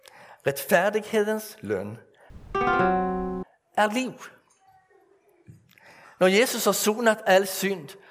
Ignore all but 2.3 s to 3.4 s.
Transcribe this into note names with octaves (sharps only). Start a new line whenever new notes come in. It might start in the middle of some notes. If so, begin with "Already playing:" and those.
G4
B3
F4
C4
F#3